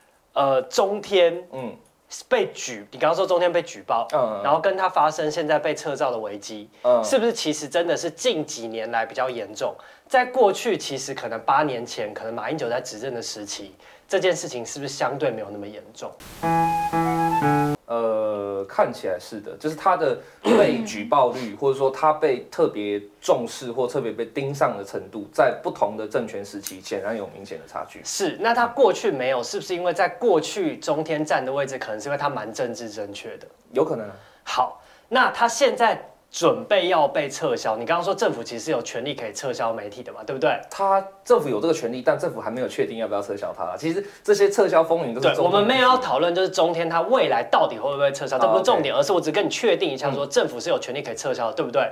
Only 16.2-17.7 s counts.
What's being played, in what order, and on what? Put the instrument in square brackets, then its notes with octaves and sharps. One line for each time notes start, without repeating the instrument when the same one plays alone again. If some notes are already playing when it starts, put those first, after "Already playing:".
[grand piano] E3 [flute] G#5
[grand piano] E3 [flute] G#5
[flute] F#5
G#5
A5
[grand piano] D3 [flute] G#5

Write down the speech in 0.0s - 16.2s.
呃，中天嗯被举，你刚刚说中天被举报，嗯，然后跟他发生现在被撤照的危机，嗯，是不是其实真的是近几年来比较严重？在过去其实可能八年前，可能马英九在执政的时期，这件事情是不是相对没有那么严重？